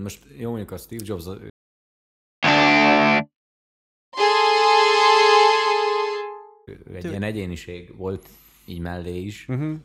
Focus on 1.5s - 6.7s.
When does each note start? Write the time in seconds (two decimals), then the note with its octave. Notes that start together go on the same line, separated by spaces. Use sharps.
2.45 D2 D4
4.18 G#4 A4 C6